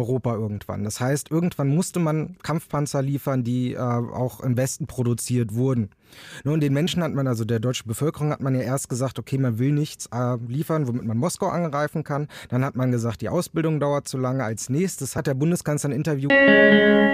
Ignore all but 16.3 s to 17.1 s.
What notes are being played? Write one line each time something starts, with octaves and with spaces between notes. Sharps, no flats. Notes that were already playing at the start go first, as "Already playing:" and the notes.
Already playing: C#4
G#3
G#3